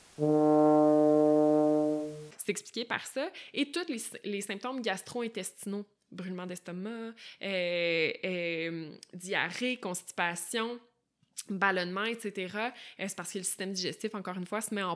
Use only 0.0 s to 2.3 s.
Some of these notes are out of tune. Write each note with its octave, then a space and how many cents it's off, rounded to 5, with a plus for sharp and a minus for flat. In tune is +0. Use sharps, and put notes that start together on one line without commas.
D#3 -45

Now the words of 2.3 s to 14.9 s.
C'est expliqué par ça. Et tous les, les symptômes gastro-intestinaux brûlement d'estomac, euh, euh, diarrhée, constipation ballonnement, etc., euh, c'est parce que le système digestif, encore une fois, se met en